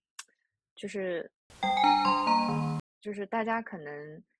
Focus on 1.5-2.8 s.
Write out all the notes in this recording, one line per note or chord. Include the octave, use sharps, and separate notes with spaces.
G3 G5
G#5
D4 A#5
G3 C6
A#3 A#5
D#3